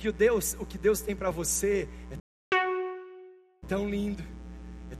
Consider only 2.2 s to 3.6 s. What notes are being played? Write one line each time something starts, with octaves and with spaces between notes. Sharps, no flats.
F#4